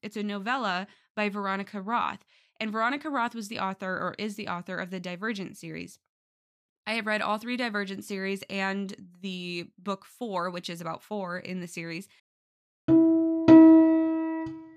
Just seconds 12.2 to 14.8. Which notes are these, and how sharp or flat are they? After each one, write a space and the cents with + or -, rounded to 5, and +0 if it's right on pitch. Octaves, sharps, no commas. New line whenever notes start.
E4 -20
E4 -40